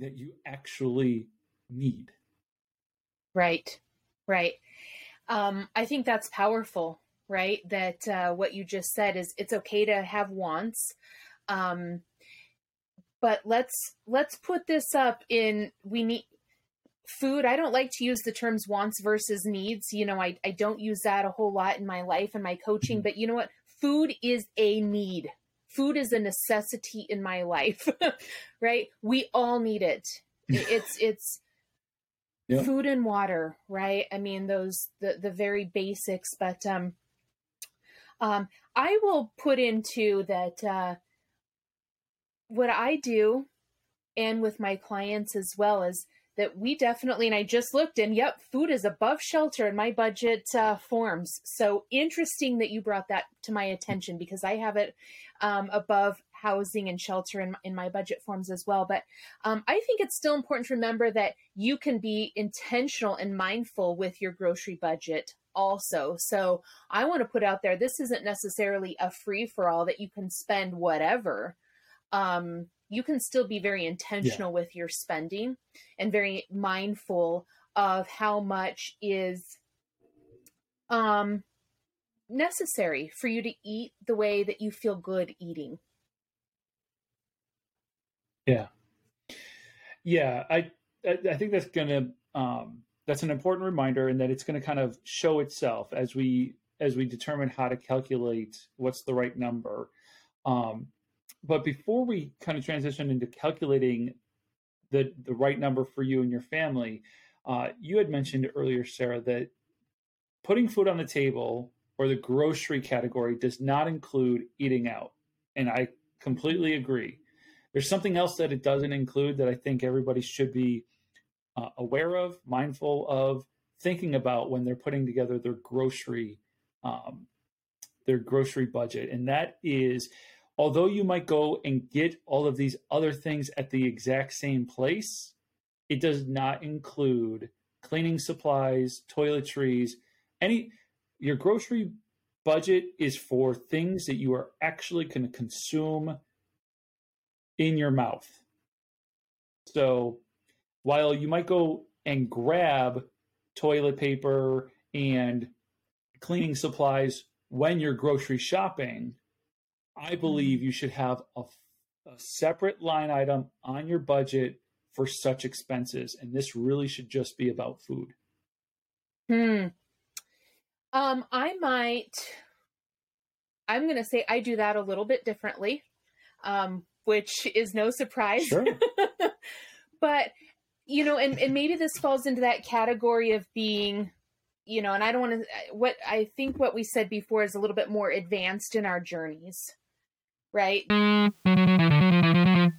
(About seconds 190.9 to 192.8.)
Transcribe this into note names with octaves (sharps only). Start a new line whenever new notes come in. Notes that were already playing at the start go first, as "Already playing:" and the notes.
Already playing: G#3
F#3
F#3
F#3
E3
D3
F#3
F3
E3
F3
F#3
F3